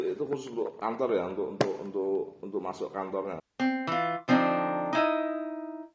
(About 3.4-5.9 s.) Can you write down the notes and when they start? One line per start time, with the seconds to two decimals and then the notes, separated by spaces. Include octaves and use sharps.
3.60 C4
3.87 E3 F4
4.28 D3 F3 C4 D4 D#4
4.93 D#4 E4 D#5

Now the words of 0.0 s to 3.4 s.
itu khusus untuk kantor ya untuk untuk untuk untuk masuk kantornya.